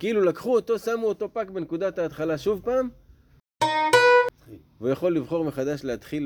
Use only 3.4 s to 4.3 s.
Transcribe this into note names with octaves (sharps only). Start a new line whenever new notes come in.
D#4
B4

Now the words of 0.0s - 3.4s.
כאילו לקחו אותו, שמו אותו פק בנקודת ההתחלה שוב פעם,